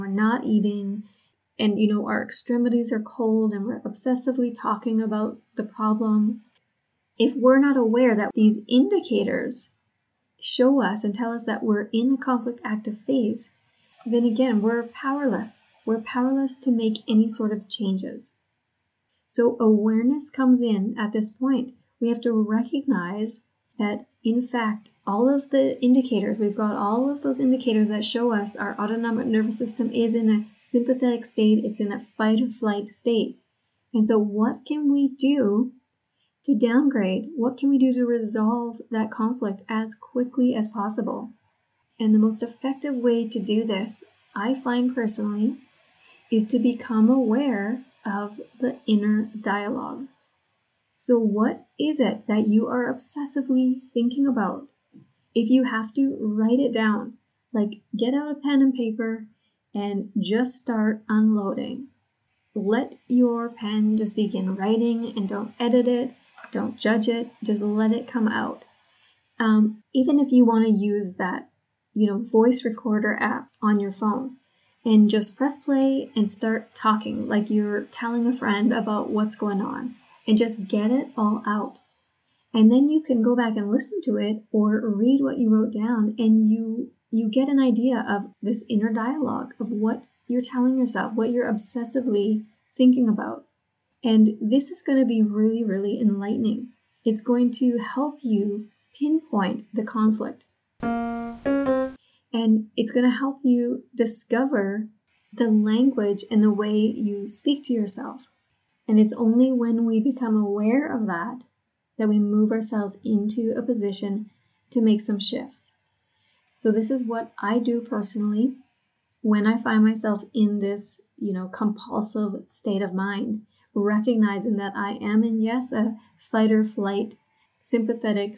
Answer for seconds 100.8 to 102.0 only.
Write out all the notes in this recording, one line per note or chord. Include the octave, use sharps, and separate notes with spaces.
A#3
C#4
C4